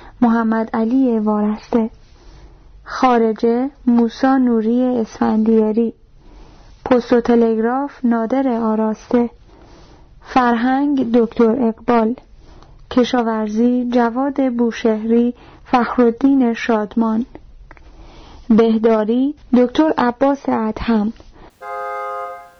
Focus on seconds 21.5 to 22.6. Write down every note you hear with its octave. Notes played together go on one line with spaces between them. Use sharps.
G#4 C5 F5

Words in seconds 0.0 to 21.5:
محمد علی وارسته. خارجه موسا نوری اسفندیاری. پست و تلگراف نادر آراسته. فرهنگ دکتر اقبال. کشاورزی جواد بوشهری فخرالدین شادمان. بهداری دکتر عباس ادهم.